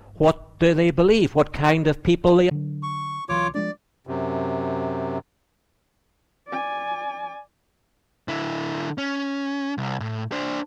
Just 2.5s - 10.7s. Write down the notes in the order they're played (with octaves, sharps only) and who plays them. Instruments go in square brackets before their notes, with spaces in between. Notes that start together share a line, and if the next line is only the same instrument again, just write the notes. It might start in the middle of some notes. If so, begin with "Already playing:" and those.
[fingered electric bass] D3 F#3
[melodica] C#6
[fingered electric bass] B1 E3 F#3 [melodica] F4 C#5 D6
[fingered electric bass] F3 G#3 D4 [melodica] D5
[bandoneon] F#2 C3
[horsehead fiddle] D5 G#5
[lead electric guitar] D3 E4
C#4
C2
A2
D4 C5